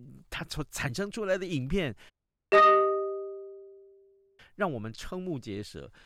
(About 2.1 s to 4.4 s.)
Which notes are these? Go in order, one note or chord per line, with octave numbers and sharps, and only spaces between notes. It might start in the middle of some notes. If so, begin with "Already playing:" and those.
G4 D#5 D#6 A#6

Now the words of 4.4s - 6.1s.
让我们瞠目结舌。